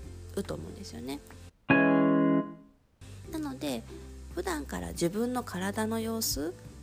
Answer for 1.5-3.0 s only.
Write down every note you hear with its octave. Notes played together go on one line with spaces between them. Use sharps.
E3 G#3 C#4 G#5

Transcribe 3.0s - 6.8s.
なので普段から自分の体の様子